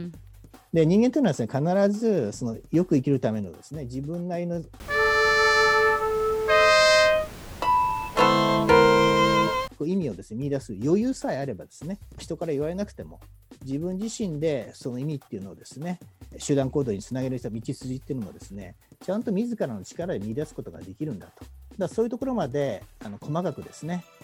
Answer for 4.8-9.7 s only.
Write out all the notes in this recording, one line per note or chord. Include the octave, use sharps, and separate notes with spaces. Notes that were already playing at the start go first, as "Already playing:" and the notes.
A4 D5
C5 D#5
A5 B5
D3 G#3 A3 B3 E4 A4 C5
B3 A#4 C5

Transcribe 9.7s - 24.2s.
意味をですね見出す余裕さえあればですね人から言われなくても自分自身でその意味っていうのをですね集団行動につなげる道筋っていうのもですねちゃんと自らの力で見出すことができるんだとだそういうところまであの細かくですね